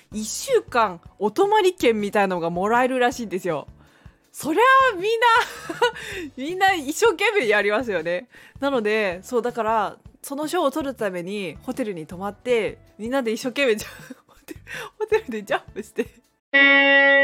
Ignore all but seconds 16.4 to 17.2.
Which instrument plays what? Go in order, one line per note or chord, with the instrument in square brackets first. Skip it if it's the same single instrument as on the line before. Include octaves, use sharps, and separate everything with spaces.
[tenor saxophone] C#4